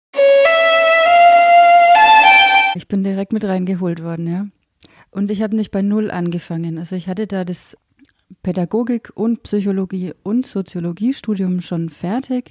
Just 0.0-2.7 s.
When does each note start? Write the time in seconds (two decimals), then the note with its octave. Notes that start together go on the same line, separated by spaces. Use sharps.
0.16 C#5
0.45 E5
1.06 F5
1.35 F5
1.95 A5
2.26 G5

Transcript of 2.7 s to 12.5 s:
Ich bin direkt mit reingeholt worden, ja. Und ich habe nicht bei Null angefangen. Also ich hatte da das Pädagogik und Psychologie und Soziologiestudium schon fertig.